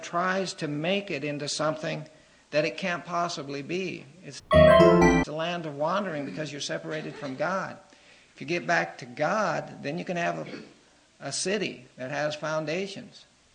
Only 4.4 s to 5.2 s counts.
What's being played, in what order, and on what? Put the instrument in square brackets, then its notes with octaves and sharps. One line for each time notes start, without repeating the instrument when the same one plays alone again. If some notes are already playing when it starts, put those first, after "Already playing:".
[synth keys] E2 D#3 F#3 D#5 E5 C#6
C5 C#5 E5 C6
F3 E4 F4 A4
A1 C4 D4 G5 B6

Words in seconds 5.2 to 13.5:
the land of wandering because you're separated from God. If you get back to God, then you can have a, a city that has foundations.